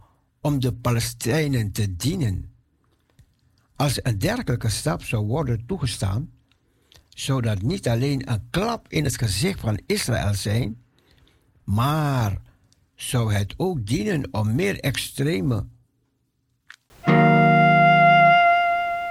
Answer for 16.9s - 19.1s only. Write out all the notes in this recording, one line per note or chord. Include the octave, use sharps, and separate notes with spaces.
D#3 F#3 A#3 F5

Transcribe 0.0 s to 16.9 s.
om de Palestijnen te dienen. Als een dergelijke stap zou worden toegestaan, zou dat niet alleen een klap in het gezicht van Israël zijn, maar zou het ook dienen om meer extreme